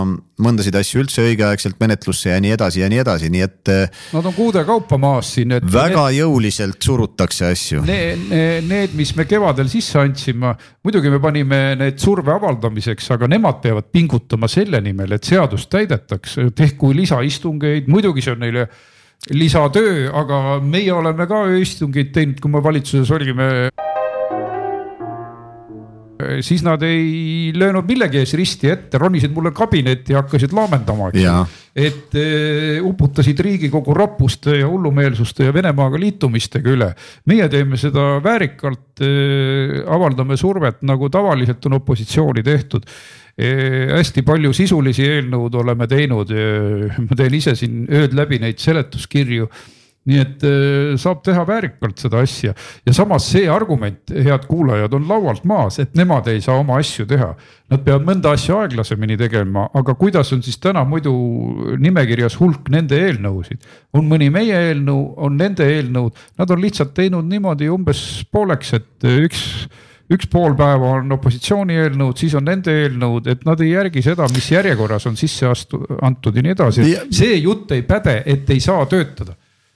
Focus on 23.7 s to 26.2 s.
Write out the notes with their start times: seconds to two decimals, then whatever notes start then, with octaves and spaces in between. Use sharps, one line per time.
23.78 D#5 G5
23.96 C5 D#5
24.13 C5 D#5
24.30 A2 F#4
24.46 F#4
24.54 G4
25.00 A#2
25.68 A2